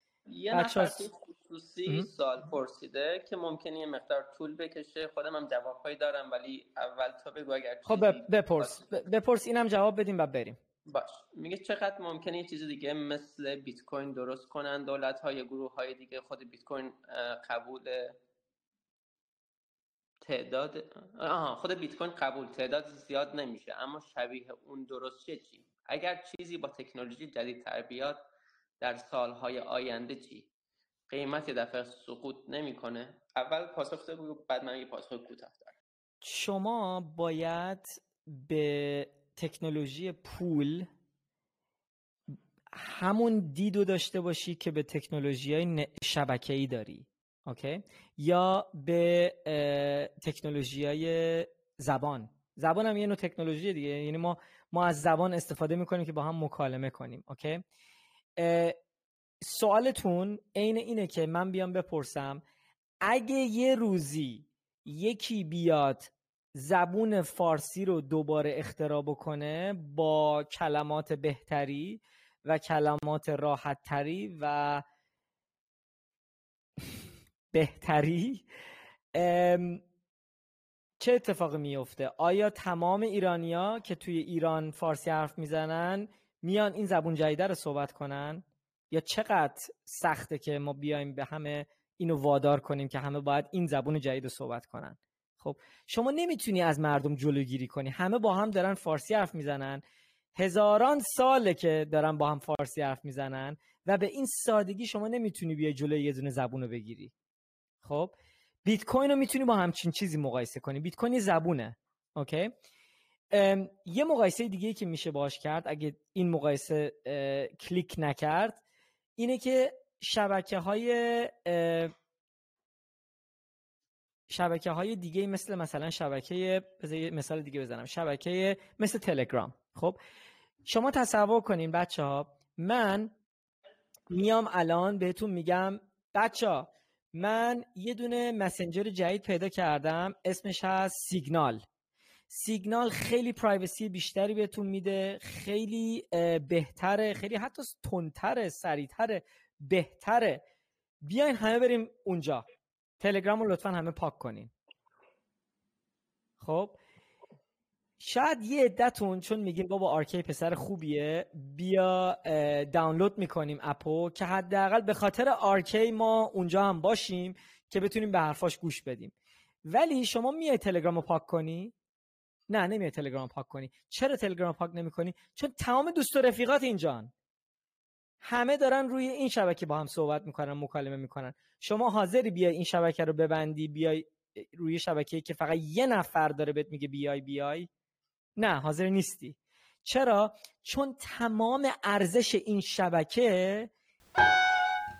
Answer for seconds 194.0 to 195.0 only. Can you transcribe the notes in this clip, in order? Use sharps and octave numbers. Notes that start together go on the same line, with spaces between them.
F#5 G#5 G6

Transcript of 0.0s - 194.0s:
یه نفر خصوصی سوال پرسیده که ممکنه یه مقدار طول بکشه. خودم هم جوابهایی دارم ولی اول تا بگو اگر خب بپرس. بپرس اینم جواب بدیم و بریم. باش. میگه چقدر ممکنه یه چیز دیگه مثل بیت کوین درست کنن؟ دولت های گروه های دیگه خود بیت کوین قبول تعداد آها خود بیت کوین قبول تعداد زیاد نمیشه. اما شبیه اون درست چی؟ اگر چیزی با تکنولوژی جدید تر در سالهای آینده چی؟ قیمت یه دفعه سقوط نمی‌کنه؟ اول پاسخ بگو بعد من یه پاسخ کوتاه دارم. شما باید به تکنولوژی پول همون دیدو داشته باشی که به تکنولوژی های شبکه‌ای داری اوکی؟ یا به تکنولوژی های زبان. زبان هم یه نوع تکنولوژی دیگه یعنی ما ما از زبان استفاده می‌کنیم که با هم مکالمه کنیم اوکی؟ سوالتون عین اینه که من بیام بپرسم اگه یه روزی یکی بیاد زبون فارسی رو دوباره اختراع بکنه با کلمات بهتری و کلمات راحتتری و بهتری چه اتفاقی میفته آیا تمام ایرانیا که توی ایران فارسی حرف می‌زنن میان این زبون جدیده رو صحبت کنن؟ یا چقدر سخته که ما بیایم به همه اینو وادار کنیم که همه باید این زبون جدید صحبت کنن؟ خب شما نمی‌تونی از مردم جلوگیری کنی. همه با هم دارن فارسی حرف می‌زنن. هزاران ساله که دارن با هم فارسی حرف می‌زنن و به این سادگی شما نمی‌تونی بیای جلوی یه دونه زبون رو بگیری. خب بیت کوین رو می‌تونی با همچین چیزی مقایسه کنی. بیت کوین زبونه اوکی؟ یه مقایسه دیگه که میشه باش کرد اگه این مقایسه کلیک نکرد اینه که شبکه های شبکه های دیگه مثل مثلا شبکه مثال دیگه بزنم. شبکه مثل تلگرام. خب شما تصور کنین بچه ها من میام الان بهتون میگم بچه ها من یه دونه مسنجر جدید پیدا کردم اسمش هست سیگنال. سیگنال خیلی پرایوسی بیشتری بهتون میده خیلی بهتره خیلی حتی تندتره سریعتره بهتره. بیاین همه بریم اونجا. تلگرام رو لطفا همه پاک کنین. خب. شاید یه عده‌تون چون میگین بابا آرکی پسر خوبیه بیا دانلود می‌کنیم app و که حداقل به خاطر آرکی ما اونجا هم باشیم که بتونیم به حرفاش گوش بدیم. ولی شما میای تلگرام رو پاک کنی؟ نه نمیای تلگرام پاک کنی. چرا تلگرام پاک نمی‌کنی؟ چون تمام دوست و رفیقات اینجان. همه دارن روی این شبکه با هم صحبت می‌کنن مکالمه می‌کنن. شما حاضری بیای این شبکه رو ببندی بیای روی شبکه که فقط یه نفر داره بهت میگه بیای بیای؟ نه حاضر نیستی. چرا؟ چون تمام ارزش این شبکه